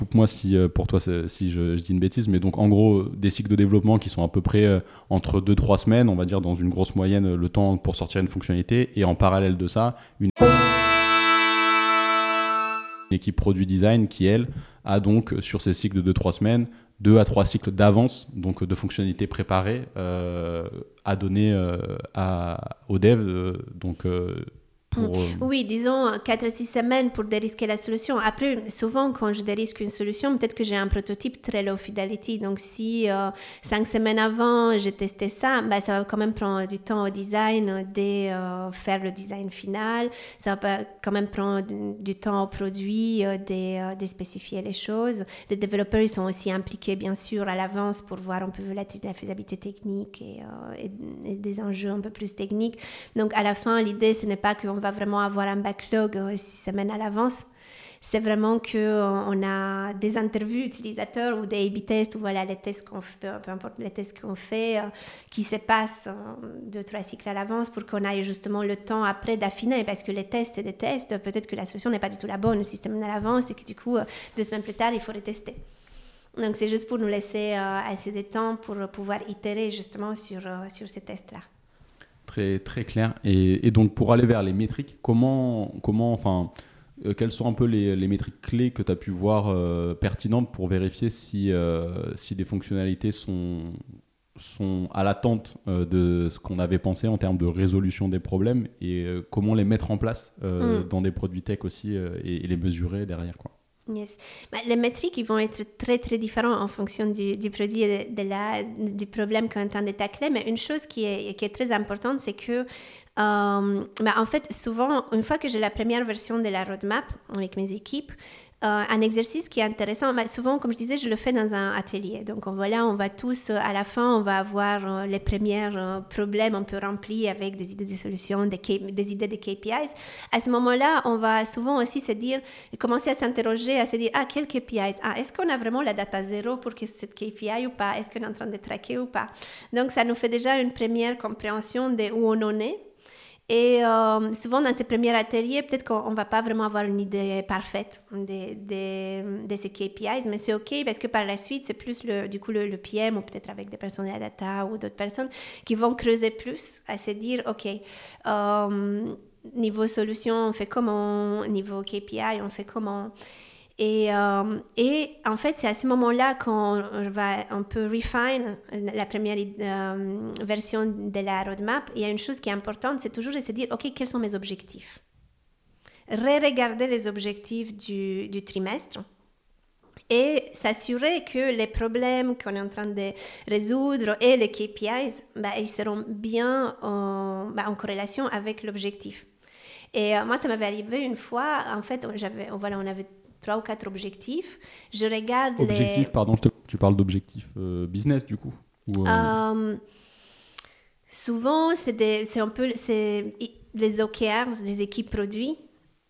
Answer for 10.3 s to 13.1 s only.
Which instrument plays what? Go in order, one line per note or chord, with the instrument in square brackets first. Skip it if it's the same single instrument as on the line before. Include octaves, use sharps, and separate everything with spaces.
[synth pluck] C#2 A#2 B3 [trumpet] A3 [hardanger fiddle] E4 [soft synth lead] E6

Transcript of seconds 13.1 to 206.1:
équipe produit design qui elle a donc sur ces cycles de 2-3 semaines 2 à 3 cycles d'avance, donc de fonctionnalités préparées à donner à, aux devs, donc Euh, oui, disons 4 à 6 semaines pour dérisquer la solution. Après, souvent, quand je dérisque une solution, peut-être que j'ai un prototype très low fidelity. Donc, si euh, 5 semaines avant, j'ai testé ça, bah, ça va quand même prendre du temps au design de euh, faire le design final. Ça va quand même prendre du temps au produit euh, de, de, spécifier les choses. Les développeurs, ils sont aussi impliqués, bien sûr, à l'avance pour voir un peu la, la faisabilité technique et, et, des enjeux un peu plus techniques. Donc, à la fin, l'idée, ce n'est pas qu'on va vraiment avoir un backlog euh, six semaines à l'avance. C'est vraiment qu'on euh, a des interviews utilisateurs ou des A-B tests, ou voilà, les tests qu'on fait, peu importe les tests qu'on fait, euh, qui se passent deux, trois cycles à l'avance pour qu'on ait justement le temps après d'affiner. Parce que les tests, c'est des tests. Peut-être que la solution n'est pas du tout la bonne, le système à l'avance, et que du coup, deux semaines plus tard, il faut retester. Donc, c'est juste pour nous laisser assez de temps pour pouvoir itérer justement sur, sur ces tests-là. Très, très clair. Et, donc, pour aller vers les métriques, comment, comment enfin, euh, quelles sont un peu les, les métriques clés que tu as pu voir euh, pertinentes pour vérifier si, euh, si des fonctionnalités sont, sont à l'attente de ce qu'on avait pensé en termes de résolution des problèmes et comment les mettre en place mm. dans des produits tech aussi et, et les mesurer derrière quoi. Bah, les métriques vont être très très différents en fonction du, du produit et du problème qu'on est en train de tacler. Mais une chose qui est, très importante, c'est que euh, bah, en fait, souvent, une fois que j'ai la première version de la roadmap avec mes équipes, un exercice qui est intéressant. Mais souvent, comme je disais, je le fais dans un atelier. Donc voilà, on va tous, euh, à la fin, on va avoir euh, les premiers problèmes un peu remplis avec des idées de solutions, des, idées de KPIs. À ce moment-là, on va souvent aussi se dire, commencer à s'interroger, à se dire, ah, quels KPIs Ah, est-ce qu'on a vraiment la data zéro pour que cette KPI ou pas? Est-ce qu'on est en train de traquer ou pas? Donc ça nous fait déjà une première compréhension de où on en est et euh, souvent, dans ces premiers ateliers, peut-être qu'on ne va pas vraiment avoir une idée parfaite de, de, de ces KPIs, mais c'est OK parce que par la suite, c'est plus le, du coup le, le PM ou peut-être avec des personnes de la data ou d'autres personnes qui vont creuser plus à se dire OK, euh, niveau solution, on fait comment, niveau KPI, on fait comment? Et, euh, et, en fait, c'est à ce moment-là qu'on va un peu refine la première euh, version de la roadmap. Il y a une chose qui est importante, c'est toujours de se dire, OK, quels sont mes objectifs? Re-regarder les objectifs du, trimestre et s'assurer que les problèmes qu'on est en train de résoudre et les KPIs, bah, ils seront bien en, bah, corrélation avec l'objectif. Et euh, moi, ça m'avait arrivé une fois, en fait, voilà, on avait trois ou quatre objectifs. Je regarde objectifs, pardon, tu parles d'objectifs euh, business du coup euh, euh, Souvent, c'est un peu les OKRs des équipes produits